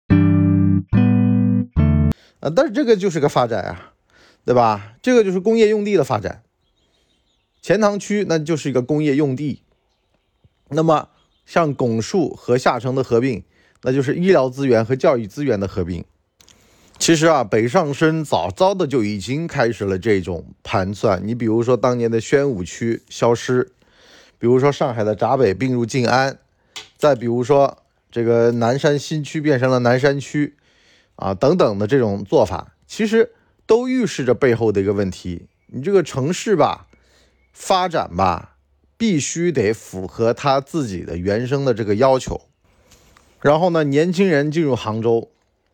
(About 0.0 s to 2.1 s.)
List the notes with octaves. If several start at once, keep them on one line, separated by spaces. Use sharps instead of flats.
G2 E3 G3 D4
A2 G3 B3
E2 D3 A3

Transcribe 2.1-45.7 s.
啊，但是这个就是个发展啊，对吧？这个就是工业用地的发展，钱塘区那就是一个工业用地，那么像拱墅和下城的合并，那就是医疗资源和教育资源的合并。其实啊，北上深早早的就已经开始了这种盘算。你比如说当年的宣武区消失，比如说上海的闸北并入静安，再比如说这个南山新区变成了南山区，啊等等的这种做法，其实都预示着背后的一个问题：你这个城市吧，发展吧，必须得符合他自己的原生的这个要求。然后呢，年轻人进入杭州。